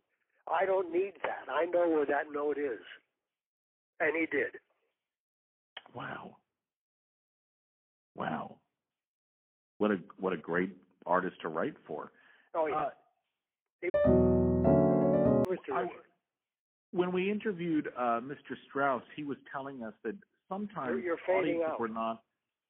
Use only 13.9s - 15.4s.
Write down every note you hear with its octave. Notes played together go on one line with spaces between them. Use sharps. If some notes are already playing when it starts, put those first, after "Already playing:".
D5
E2 B2 F#3 D#5
D3 F#3 A#3 C#4 E5
C5
C#5
D5
B2 G#3 C#4 D#5